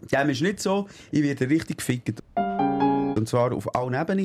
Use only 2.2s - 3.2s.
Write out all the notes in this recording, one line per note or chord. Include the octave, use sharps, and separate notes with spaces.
G3 F5
C#3 G5
C#3 G#5